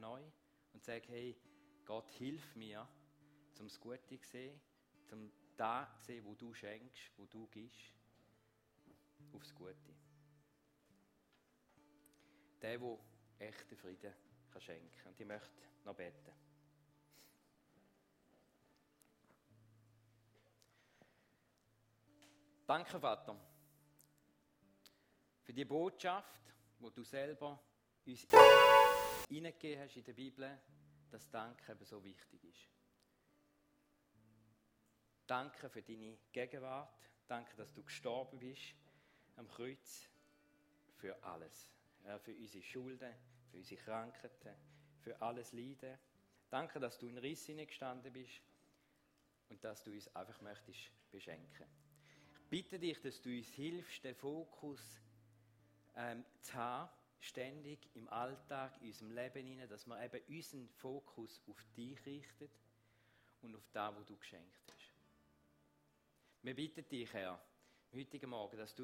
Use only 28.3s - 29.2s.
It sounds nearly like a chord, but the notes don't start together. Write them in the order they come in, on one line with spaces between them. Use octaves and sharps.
A4 B4 C#5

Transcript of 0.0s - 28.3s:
neu und sag, hey, Gott, hilf mir, zum das Gute zu sehen, zum da zu sehen, wo du schenkst, wo du gibst aufs Gute. Der, der echten Frieden kann schenken. Und ich möchte noch beten. Danke, Vater, für die Botschaft, wo du selber uns